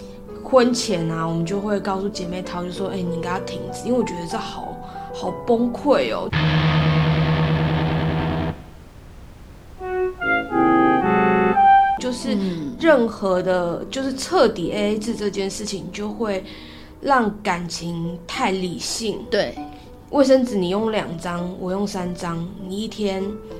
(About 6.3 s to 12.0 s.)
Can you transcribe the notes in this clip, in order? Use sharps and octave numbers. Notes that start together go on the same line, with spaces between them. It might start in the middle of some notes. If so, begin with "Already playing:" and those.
E2 D#3
F#4
A1 F5
D#2 C3 E4 G#4 G5
C3 F#3 G#3 F#4 G#4 A4
G5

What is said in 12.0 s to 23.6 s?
就是 任何的，嗯、就是彻底 AA 制这件事情，就会 让感情太理性。对，卫生纸你用两张，我用三张，你一天